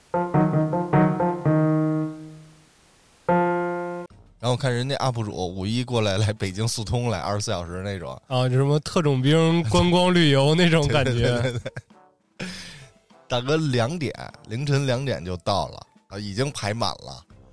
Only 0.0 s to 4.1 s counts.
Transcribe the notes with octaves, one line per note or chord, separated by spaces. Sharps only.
F3
D#3 F#3
D#3
F3
D#3 F#3
F3
D#3
F3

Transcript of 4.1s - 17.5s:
然后我看人家 UP 主五一过来来北京速通来二十四小时那种，啊，就什么特种兵观光旅游那种感对觉。对对对大哥两点凌晨两点就到了啊，已经排满了。